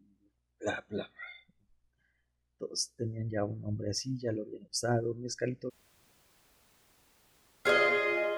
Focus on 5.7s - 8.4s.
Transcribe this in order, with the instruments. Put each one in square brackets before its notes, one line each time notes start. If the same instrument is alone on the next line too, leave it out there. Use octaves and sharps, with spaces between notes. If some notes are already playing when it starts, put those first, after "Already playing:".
[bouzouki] F4 G#4 C#5 D#5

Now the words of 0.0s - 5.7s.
bla bla. Todos tenían ya un nombre así, ya lo habían usado. Mezcalito